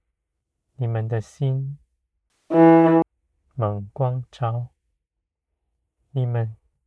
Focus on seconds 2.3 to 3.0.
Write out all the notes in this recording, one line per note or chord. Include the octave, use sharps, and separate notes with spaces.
E3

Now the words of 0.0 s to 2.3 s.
你们的心